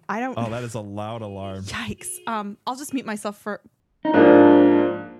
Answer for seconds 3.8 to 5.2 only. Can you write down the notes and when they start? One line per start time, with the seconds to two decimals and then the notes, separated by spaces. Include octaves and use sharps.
4.05 D#4
4.14 G#2 F3 A#3 D4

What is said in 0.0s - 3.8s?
I don't. oh that is a loud alarm Yikes. Um, I'll just mute myself for.